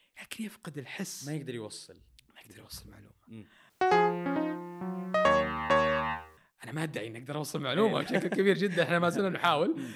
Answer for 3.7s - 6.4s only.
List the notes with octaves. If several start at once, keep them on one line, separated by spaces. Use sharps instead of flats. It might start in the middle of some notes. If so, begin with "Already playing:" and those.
F#4
F3 G#4
C#4
F3 D#4
F#3
D#5
D#2 C#5
D#2 C#5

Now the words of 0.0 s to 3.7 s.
لكن يفقد الحس ما يقدر يوصل ما يقدر يوصل معلومة مم.